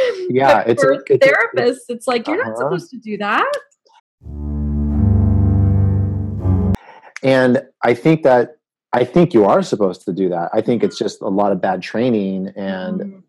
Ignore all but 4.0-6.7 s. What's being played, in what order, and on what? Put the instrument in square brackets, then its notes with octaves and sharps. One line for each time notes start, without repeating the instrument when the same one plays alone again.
[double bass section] D2
[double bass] G2
[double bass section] C#2 F#2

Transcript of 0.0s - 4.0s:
Yeah, but it's for it's, therapists. It's, it's like you're uh-huh. not supposed to do that.